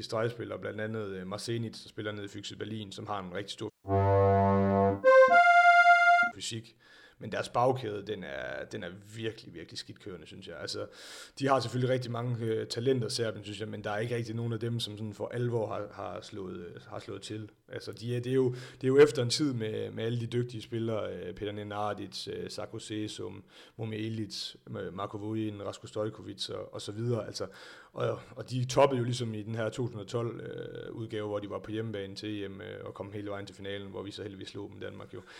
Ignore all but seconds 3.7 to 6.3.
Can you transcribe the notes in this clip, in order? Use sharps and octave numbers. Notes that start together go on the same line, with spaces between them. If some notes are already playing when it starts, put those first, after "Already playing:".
G2
C5
F5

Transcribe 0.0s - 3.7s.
stregspillere. Blandt andet øh, Marcenit, der spiller ned i Fyxe Berlin, som har en rigtig stor